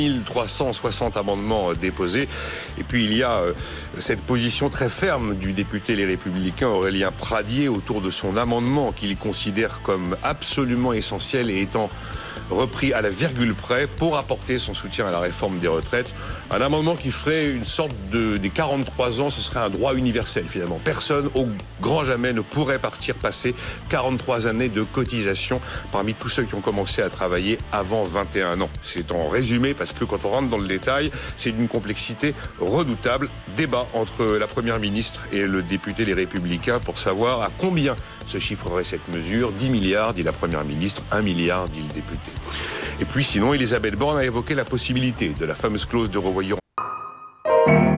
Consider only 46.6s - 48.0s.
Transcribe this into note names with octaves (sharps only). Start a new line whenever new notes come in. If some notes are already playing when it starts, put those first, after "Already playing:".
D#6
A#4 C5 D#5
D#1 D#2 E5 C#7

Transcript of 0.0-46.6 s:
360 amendements déposés. Et puis il y a euh, cette position très ferme du député Les Républicains Aurélien Pradier autour de son amendement qu'il considère comme absolument essentiel et étant repris à la virgule près pour apporter son soutien à la réforme des retraites. Un amendement qui ferait une sorte de des 43 ans, ce serait un droit universel finalement. Personne au grand jamais ne pourrait partir passer 43 années de cotisation parmi tous ceux qui ont commencé à travailler avant 21 ans. C'est en résumé parce que quand on rentre dans le détail, c'est d'une complexité redoutable. Débat entre la première ministre et le député Les Républicains pour savoir à combien se chiffrerait cette mesure. 10 milliards, dit la première ministre, 1 milliard, dit le député. Et puis sinon, Elisabeth Borne a évoqué la possibilité de la fameuse clause de revoyure